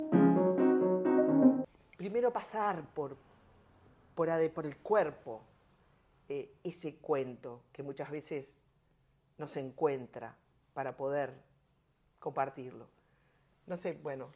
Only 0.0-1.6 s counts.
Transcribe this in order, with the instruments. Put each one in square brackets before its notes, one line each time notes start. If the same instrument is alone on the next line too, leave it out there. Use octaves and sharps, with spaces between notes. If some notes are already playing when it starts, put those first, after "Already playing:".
Already playing: [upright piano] D#4
[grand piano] C#3 F3 G#3
F#3
C4 D#4 F#4
F#3
C4 D#4 F#4
[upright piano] D#4
[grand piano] D#3 [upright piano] C#4
[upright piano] C4